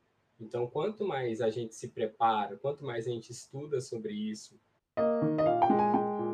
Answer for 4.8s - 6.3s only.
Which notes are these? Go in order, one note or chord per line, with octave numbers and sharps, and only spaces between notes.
A#3 D#5
D#3
D#5
A#2 F5
G5
G#3
G#5
G#3 G5
A#2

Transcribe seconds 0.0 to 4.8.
Então, quanto mais a gente se prepara, quanto mais a gente estuda sobre isso,